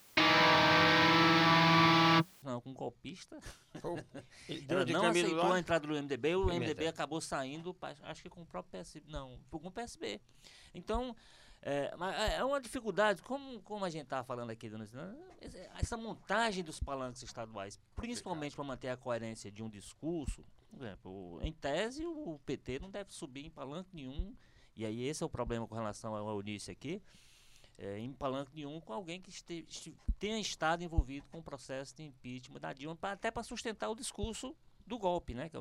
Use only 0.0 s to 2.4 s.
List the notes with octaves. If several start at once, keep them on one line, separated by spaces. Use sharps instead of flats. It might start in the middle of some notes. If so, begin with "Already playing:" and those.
E3 D#4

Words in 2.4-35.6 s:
Não, com um golpista. Ela não aceitou a entrada do MDB, o MDB acabou saindo, acho que com o próprio PSB. Não, com o PSB. Então, é, é, é uma dificuldade, como, como a gente estava falando aqui, essa montagem dos palanques estaduais, principalmente para manter a coerência de um discurso, por exemplo, em tese o PT não deve subir em palanque nenhum, e aí esse é o problema com relação ao Eunice aqui, é, em palanque nenhum com alguém que este, este, tenha estado envolvido com o processo de impeachment da Dilma, pra, até para sustentar o discurso do golpe, né, que é